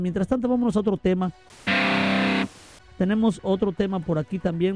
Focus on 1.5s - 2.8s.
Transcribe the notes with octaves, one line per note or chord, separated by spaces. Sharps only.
G2 C3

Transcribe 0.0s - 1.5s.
Mientras tanto, vámonos a otro tema.